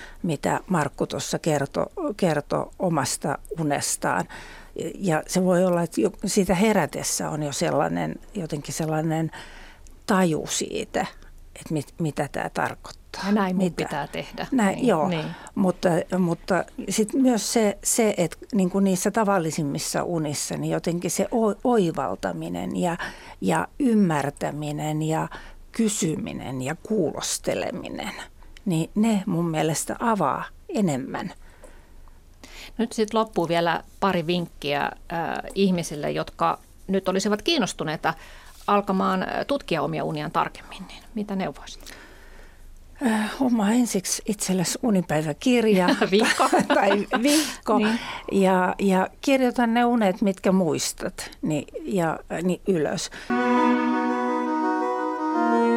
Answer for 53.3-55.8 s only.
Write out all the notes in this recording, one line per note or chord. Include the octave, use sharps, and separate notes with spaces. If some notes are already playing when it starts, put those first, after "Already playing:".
Already playing: B3 F#4
B4
D#4
D#4
F#4
B4
D#4
D#4
F#4
B4
D#4
D#4
A#3 F4
A#4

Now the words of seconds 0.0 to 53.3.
mitä Markku tuossa kertoi kerto omasta unestaan. Ja se voi olla, että siitä herätessä on jo sellainen, jotenkin sellainen taju siitä, että mit, mitä tämä tarkoittaa ja näin mun mitä. pitää tehdä. Näin, niin, joo, niin. mutta, mutta sitten myös se, se että niin kuin niissä tavallisimmissa unissa, niin jotenkin se oivaltaminen ja, ja ymmärtäminen ja kysyminen ja kuulosteleminen, niin ne mun mielestä avaa enemmän. Nyt sitten loppuu vielä pari vinkkiä äh, ihmisille, jotka nyt olisivat kiinnostuneita alkamaan tutkia omia uniaan tarkemmin. Niin mitä neuvoisit? Homma äh, ensiksi itsellesi unipäiväkirja vihko. tai vihko niin. ja, ja kirjoita ne unet, mitkä muistat niin, ja, niin ylös.